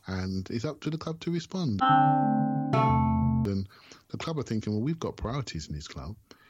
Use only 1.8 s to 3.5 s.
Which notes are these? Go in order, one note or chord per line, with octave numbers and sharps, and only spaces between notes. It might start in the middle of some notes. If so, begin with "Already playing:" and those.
Already playing: C4 D4
D3
D3
A3
D3
D3
C3 A3
E2
E2
C3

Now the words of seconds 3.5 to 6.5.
And the club are thinking, well, we've got priorities in this club.